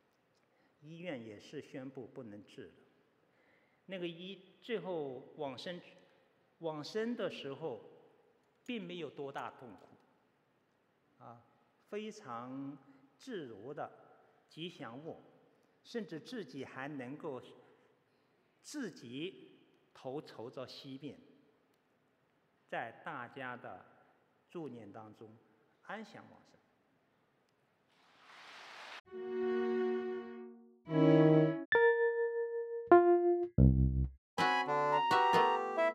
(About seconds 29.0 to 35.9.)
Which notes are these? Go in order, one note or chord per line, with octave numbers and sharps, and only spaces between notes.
A#3 F#4
D#3 C#4 E4 C#5
A#4 A6
F4
C2
C4 C#4 F#4 G#5 B5
D3 D4
A#5
F#4 G4 B4 E5
A3 B3 F4
E4 E5